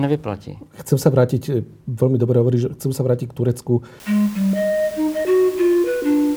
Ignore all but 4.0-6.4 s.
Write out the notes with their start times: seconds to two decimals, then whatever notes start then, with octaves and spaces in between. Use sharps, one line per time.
4.07 G#3
4.35 G3
4.55 D#5
4.96 D#4
5.13 D#5
5.26 F#4
5.58 F4
5.85 B4
6.04 D4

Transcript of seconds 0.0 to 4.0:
nevyplatí. Chcem sa vrátiť, e, veľmi dobre hovorí, že chcem sa vrátiť k Turecku.